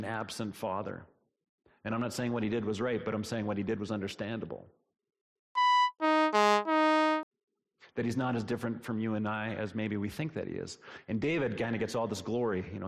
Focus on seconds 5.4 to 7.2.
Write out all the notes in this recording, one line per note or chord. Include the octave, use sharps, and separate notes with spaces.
B5
D#4
G#3
D#4